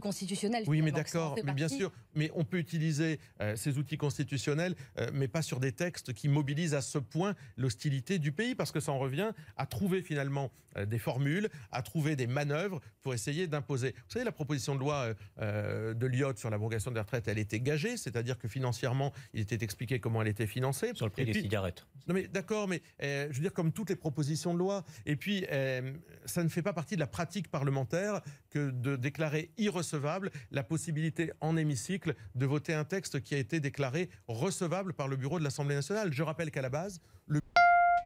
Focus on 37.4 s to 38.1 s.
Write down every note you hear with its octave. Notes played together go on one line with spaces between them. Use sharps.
F5